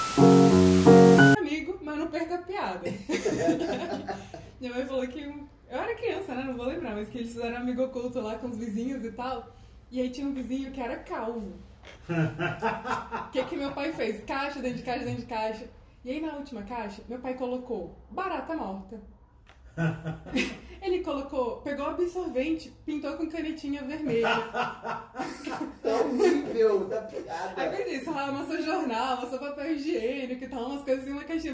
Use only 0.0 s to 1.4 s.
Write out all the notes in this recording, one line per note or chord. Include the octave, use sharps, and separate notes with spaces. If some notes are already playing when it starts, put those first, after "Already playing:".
Already playing: E6
C#3 F#3 A#3
F#2
C#3 F#3 A#3
C#3 F#6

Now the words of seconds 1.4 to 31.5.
amigo, mas não perco a piada. Minha mãe falou que, eu era criança, né? Não vou lembrar, mas que eles fizeram um amigo oculto lá com os vizinhos e tal. E aí tinha um vizinho que era calvo. O que que meu pai fez? Caixa dentro de caixa dentro de caixa. E aí na última caixa, meu pai colocou barata morta. Ele colocou, pegou absorvente, pintou com canetinha vermelha. Tão nível da Aí piada. fez isso, ah, amassou jornal, amassou papel higiênico e tal, umas coisas assim, uma caixinha